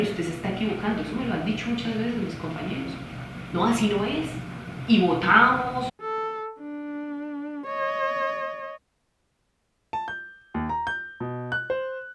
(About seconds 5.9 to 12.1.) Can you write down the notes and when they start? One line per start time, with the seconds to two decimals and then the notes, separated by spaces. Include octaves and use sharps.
6.01 A4
6.60 D4
7.67 C#5 D#5
9.93 A5
10.08 G6
10.54 D#2
10.69 A#5
10.87 G6
11.20 B2
11.52 F#6
11.70 C5